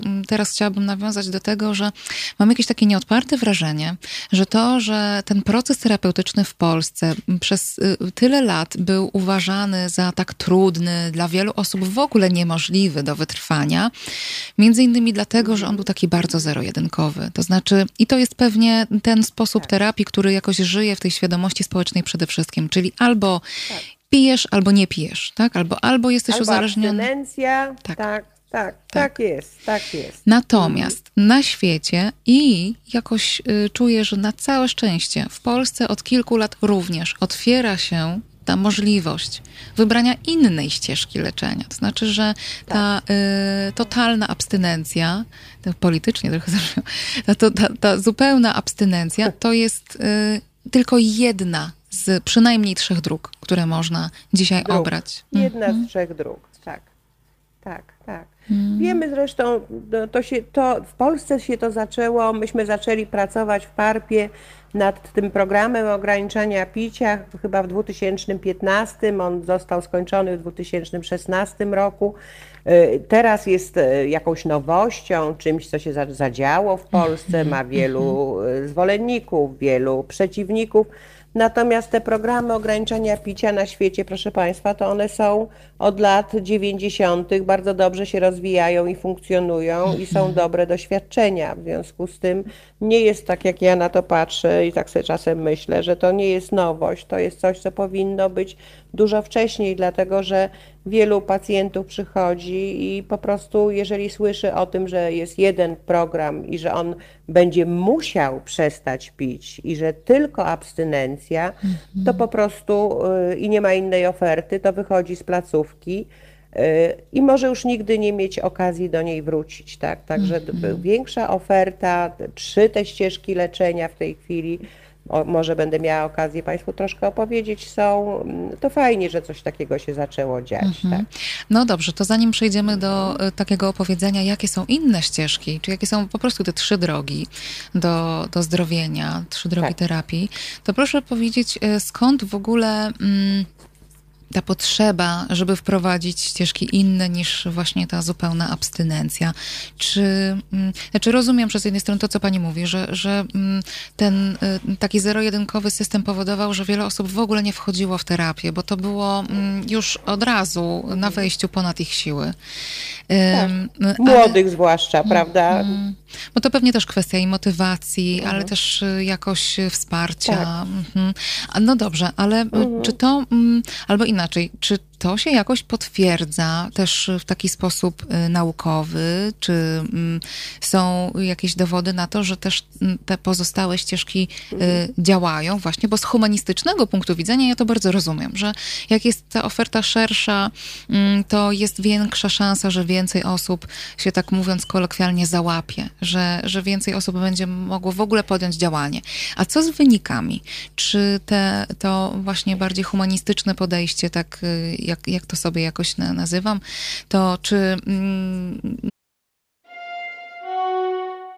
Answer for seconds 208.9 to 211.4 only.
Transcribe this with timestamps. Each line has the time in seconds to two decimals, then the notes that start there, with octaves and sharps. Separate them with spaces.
209.67 F5
210.45 F#4